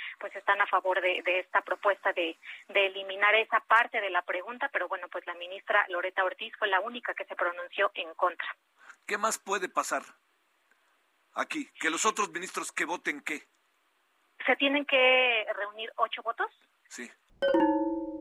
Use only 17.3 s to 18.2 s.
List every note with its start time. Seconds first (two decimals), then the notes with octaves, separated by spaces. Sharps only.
17.42 C#5
17.48 C5
17.54 E4
17.60 D#4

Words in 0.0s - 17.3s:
pues están a favor de, de esta propuesta de, de eliminar esa parte de la pregunta, pero bueno, pues la ministra Loreta Ortiz fue la única que se pronunció en contra. ¿Qué más puede pasar aquí? Que los otros ministros que voten qué? Se tienen que reunir ocho votos. Sí